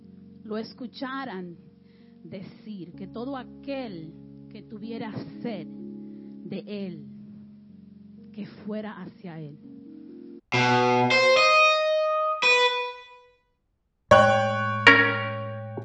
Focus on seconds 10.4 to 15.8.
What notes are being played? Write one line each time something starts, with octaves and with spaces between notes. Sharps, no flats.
B2
C5
D#5
B4
A2 G#3 C#5 G5 F#6
C#4 A#4